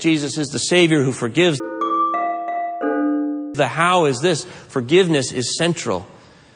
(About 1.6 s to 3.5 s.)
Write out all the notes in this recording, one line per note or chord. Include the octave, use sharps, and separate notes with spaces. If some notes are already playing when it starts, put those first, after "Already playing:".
Already playing: E4 A4 C5
D6
F5
F5
D4 A4 C5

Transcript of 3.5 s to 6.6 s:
the how is this. Forgiveness is central